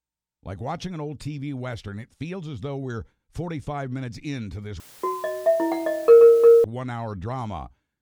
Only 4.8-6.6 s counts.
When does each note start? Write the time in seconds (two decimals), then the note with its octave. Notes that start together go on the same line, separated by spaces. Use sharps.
5.03 F#4
5.24 D#5
5.46 E5
5.60 E4
5.72 F#5
5.86 D#5
6.08 A#4
6.21 A#4
6.43 A#4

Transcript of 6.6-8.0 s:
one hour drama